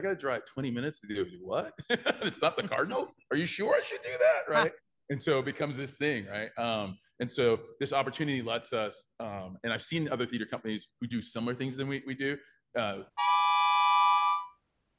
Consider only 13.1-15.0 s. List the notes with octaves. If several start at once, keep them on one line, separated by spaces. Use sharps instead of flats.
G#5 B5 D6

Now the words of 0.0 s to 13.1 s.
got to drive 20 minutes to do what? it's not the Cardinals. Are you sure I should do that, right? and so it becomes this thing, right? Um, and so this opportunity lets us, um, and I've seen other theater companies who do similar things than we, we do, uh,